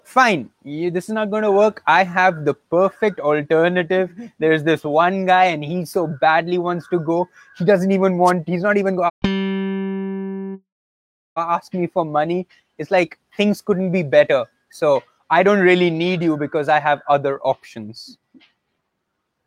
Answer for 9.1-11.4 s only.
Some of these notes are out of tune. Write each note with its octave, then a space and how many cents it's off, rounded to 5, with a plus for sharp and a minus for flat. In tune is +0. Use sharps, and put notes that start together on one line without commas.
G3 -25